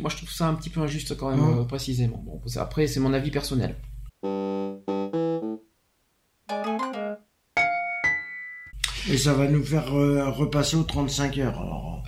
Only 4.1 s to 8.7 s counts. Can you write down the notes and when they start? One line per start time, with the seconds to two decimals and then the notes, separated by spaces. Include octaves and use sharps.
4.23 G2
4.87 G2
5.13 E3
5.41 A2
6.49 G#3 D5 G#5
6.64 A3 G#4 G#5
6.79 C4 C6 F#6
6.93 G#3 A#3
7.57 F5 C#7
8.04 B6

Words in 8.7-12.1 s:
Et ça va nous faire euh, repasser aux 35 heures, alors.